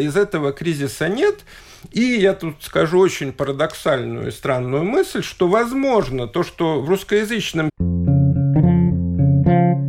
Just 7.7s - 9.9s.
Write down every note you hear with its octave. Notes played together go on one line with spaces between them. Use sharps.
F2
C#3
C#3
D#3
F2 F3
F2
C#3
C#3 F3